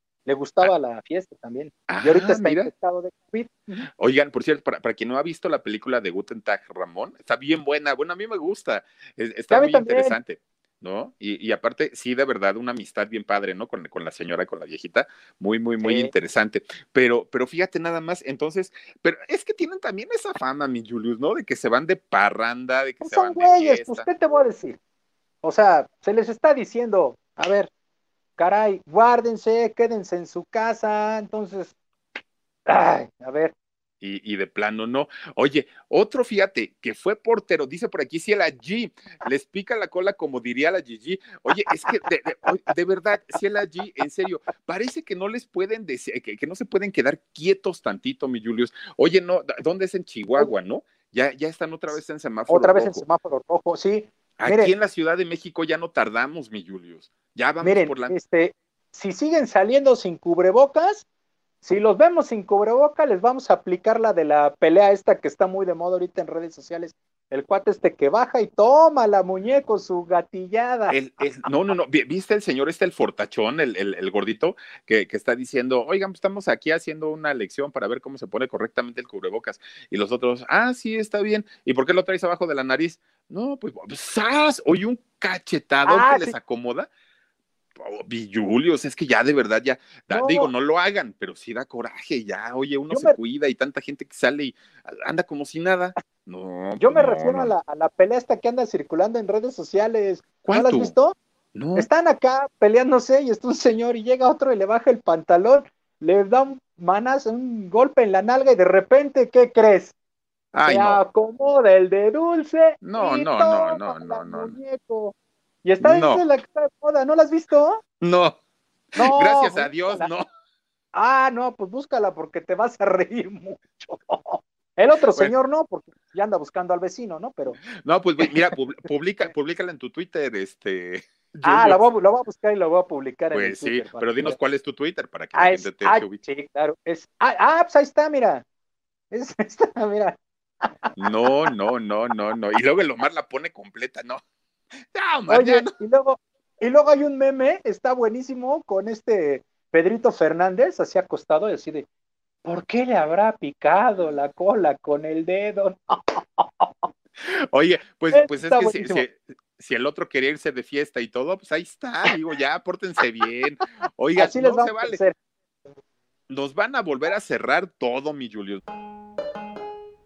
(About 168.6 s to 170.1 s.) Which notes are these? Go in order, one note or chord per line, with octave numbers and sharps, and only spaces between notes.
G#3
D5
G#3
G#4